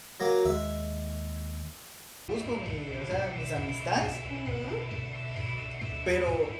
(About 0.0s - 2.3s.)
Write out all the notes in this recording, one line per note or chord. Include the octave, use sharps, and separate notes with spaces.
F#3 A#3
D#2 G#3 E5